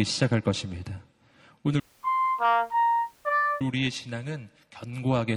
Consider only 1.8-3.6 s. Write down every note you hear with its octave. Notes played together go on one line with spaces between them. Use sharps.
C6
A#3
A#5
D5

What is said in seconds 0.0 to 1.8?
시작할 것입니다. 오늘